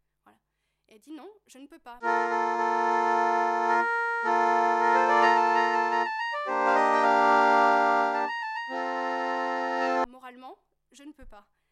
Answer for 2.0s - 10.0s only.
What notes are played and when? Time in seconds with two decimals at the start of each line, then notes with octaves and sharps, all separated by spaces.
2.02 A#3 F4 A4 A#4
2.30 A4
2.58 A4
3.69 A#4
4.24 A#3 F4 A4
4.80 A#4
4.94 C5
5.08 D5
5.22 A#5
5.36 A5
5.55 A#5
5.73 A5
5.91 A#5
6.05 A5
6.19 A#5
6.33 D5
6.46 A#3 D4 G4 C5
6.66 F5
6.75 D#5
6.93 G5
7.03 F5
8.14 A5
8.28 A#5
8.42 A5
8.55 A#5
8.69 C4 F4 A4
9.80 A5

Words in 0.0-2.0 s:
Voilà. Et elle dit non, je ne peux pas.